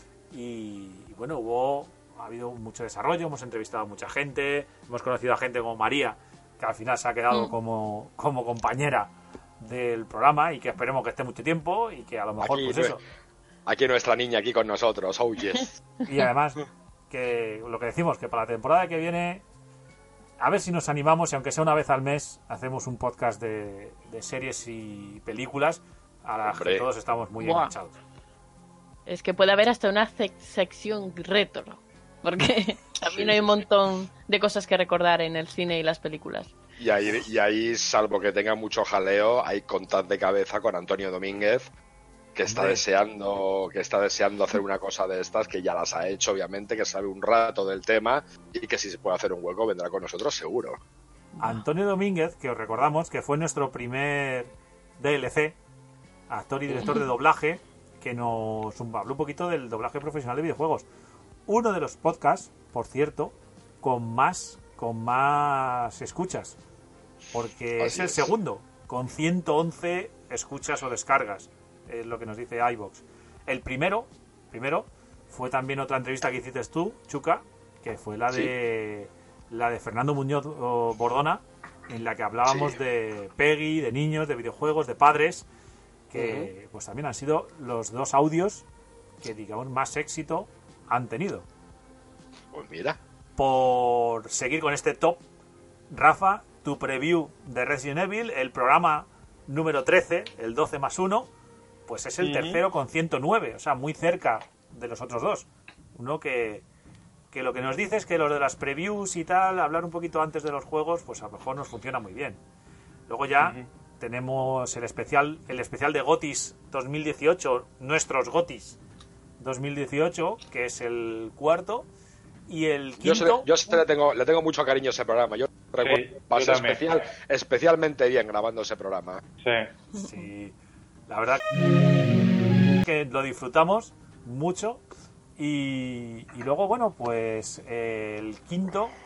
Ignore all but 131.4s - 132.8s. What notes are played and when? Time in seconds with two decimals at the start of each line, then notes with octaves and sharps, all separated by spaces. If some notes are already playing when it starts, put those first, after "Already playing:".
Already playing: D#5
131.49 C#3 F3
131.97 A#2 F#3
132.45 C#3 F#3 G#5